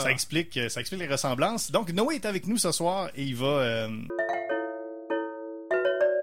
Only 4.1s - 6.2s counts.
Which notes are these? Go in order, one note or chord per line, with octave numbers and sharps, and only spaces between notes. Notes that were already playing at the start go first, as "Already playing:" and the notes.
Already playing: F4 A4 C#5
E5
F5
F#5
E4 A4 C#5
E4 A4 C#5
F#4 B4 E5
C#5
D5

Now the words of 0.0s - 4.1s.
Ça explique, ça explique les ressemblances. Donc Noé est avec nous ce soir et il va, euh,